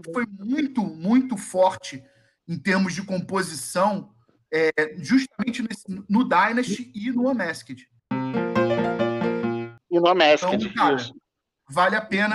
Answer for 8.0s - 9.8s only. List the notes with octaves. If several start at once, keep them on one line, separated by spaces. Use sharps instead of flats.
C3
F3 A#3
A#2 C5
D5
F3 A#3
F5
A#2 D5
F3 A#3
A#2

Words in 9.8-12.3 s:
E no Unmasked, então, cara, vale a pena.